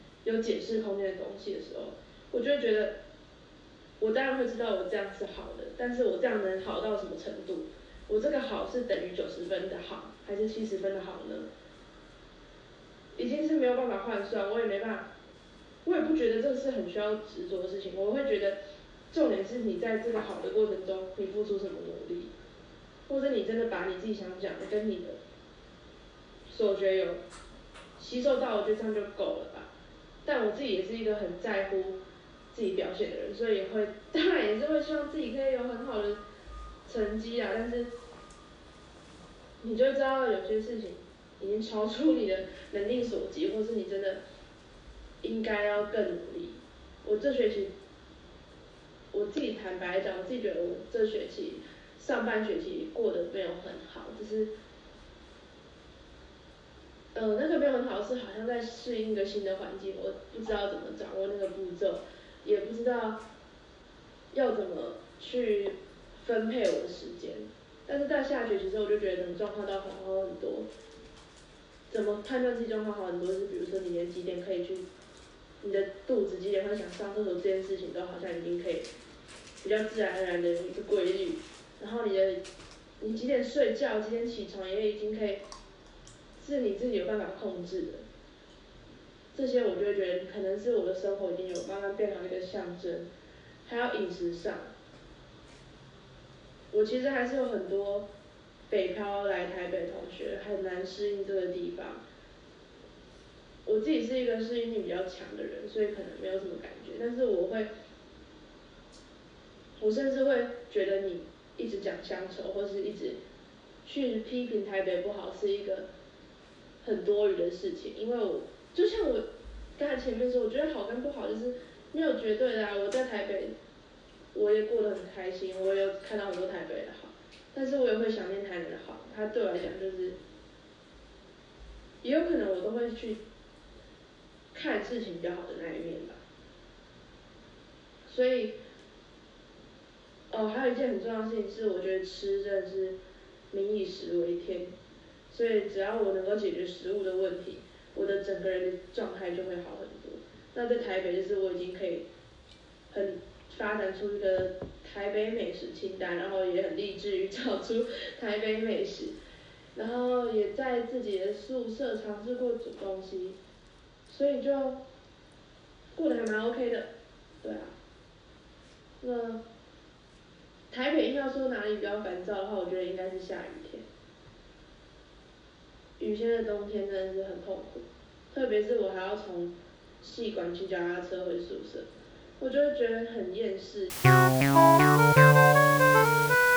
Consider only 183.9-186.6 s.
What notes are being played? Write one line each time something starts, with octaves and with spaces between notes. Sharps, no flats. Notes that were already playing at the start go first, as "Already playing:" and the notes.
C3 F#4
C#3
E4
D3 F#4
A#4
D3 C5
C5
C#5
C5
A4
A#4
B4